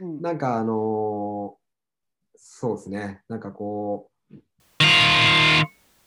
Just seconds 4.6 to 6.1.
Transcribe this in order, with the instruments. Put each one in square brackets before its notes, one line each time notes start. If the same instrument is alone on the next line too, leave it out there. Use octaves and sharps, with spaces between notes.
[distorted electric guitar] D#3 F4